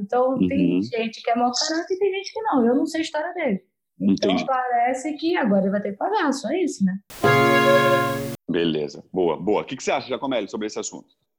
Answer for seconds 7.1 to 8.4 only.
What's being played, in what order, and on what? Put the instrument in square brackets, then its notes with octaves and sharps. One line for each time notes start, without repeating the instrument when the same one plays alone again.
[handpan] A#2 C#3 F5 [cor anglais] F4 [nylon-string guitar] G#4 [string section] C#5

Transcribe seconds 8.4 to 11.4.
Beleza. Boa, boa. O que, que você acha, Giacomelli, sobre esse assunto?